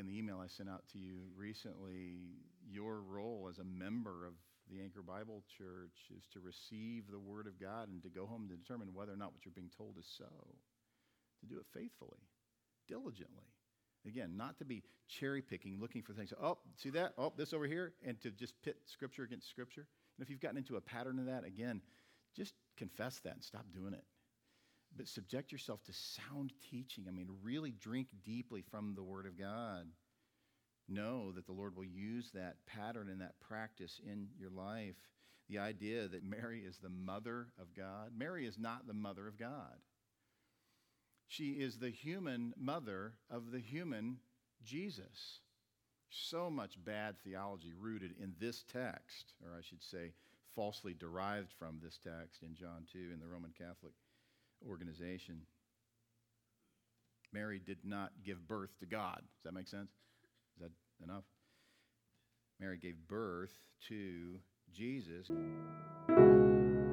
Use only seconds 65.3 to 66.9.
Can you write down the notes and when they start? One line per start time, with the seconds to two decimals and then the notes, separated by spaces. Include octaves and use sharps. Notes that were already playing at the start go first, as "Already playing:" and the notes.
Already playing: D#2 E4
66.09 E4
66.17 C#2 B2 G#3 F#4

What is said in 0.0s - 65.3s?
in the email I sent out to you recently, your role as a member of the Anchor Bible Church is to receive the Word of God and to go home to determine whether or not what you're being told is so. To do it faithfully, diligently. Again, not to be cherry picking, looking for things. Oh, see that? Oh, this over here, and to just pit Scripture against Scripture. And if you've gotten into a pattern of that, again, just confess that and stop doing it. But subject yourself to sound teaching. I mean, really drink deeply from the Word of God. Know that the Lord will use that pattern and that practice in your life. The idea that Mary is the mother of God. Mary is not the mother of God. She is the human mother of the human Jesus so much bad theology rooted in this text, or I should say, falsely derived from this text in John 2 in the Roman Catholic organization. Mary did not give birth to God. Does that make sense? Is that enough? Mary gave birth to Jesus.